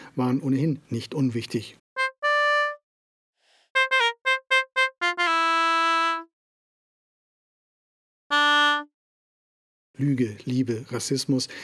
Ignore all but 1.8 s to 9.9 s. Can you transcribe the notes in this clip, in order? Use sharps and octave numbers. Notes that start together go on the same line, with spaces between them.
C5
D5
C5
C5
A#4
C5
C5
C5
F4
F4
E4
D4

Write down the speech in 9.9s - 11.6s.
Lüge, Liebe, Rassismus.